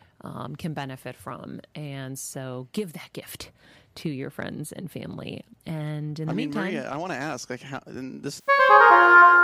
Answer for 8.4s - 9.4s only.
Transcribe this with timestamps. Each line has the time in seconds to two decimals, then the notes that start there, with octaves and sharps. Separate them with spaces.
8.48 C#5
8.59 C5
8.69 G#4
8.80 A#4
8.91 F4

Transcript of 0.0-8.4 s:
um, can benefit from. And so give that gift to your friends and family. And in the I mean, meantime, Maria, I want to ask, like, how, and this